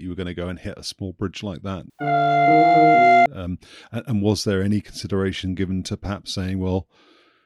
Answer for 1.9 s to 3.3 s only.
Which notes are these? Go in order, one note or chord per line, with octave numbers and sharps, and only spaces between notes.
D3 F5
D#3
E3
D#3
B2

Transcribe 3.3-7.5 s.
Um, and, and, was there any consideration given to perhaps saying, well,